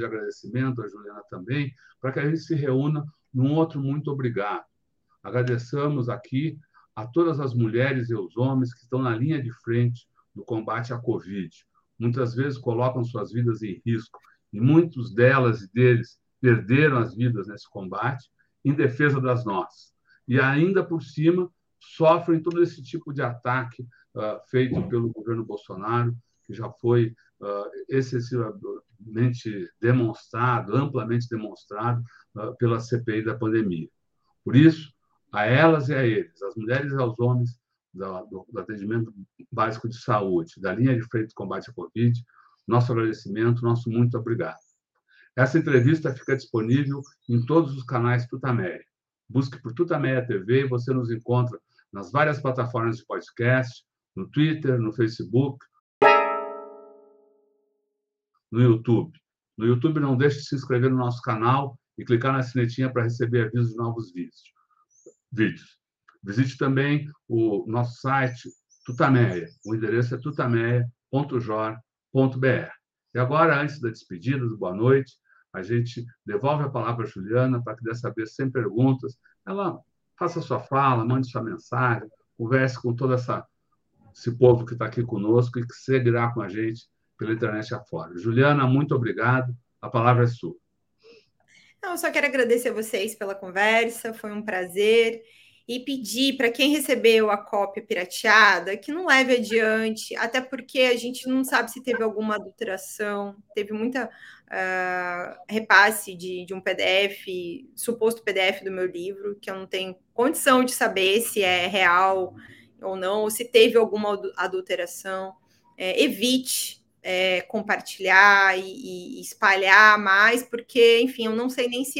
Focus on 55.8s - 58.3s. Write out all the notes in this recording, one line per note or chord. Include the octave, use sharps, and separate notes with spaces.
G#4 A4 D5 E5 G#5 A#5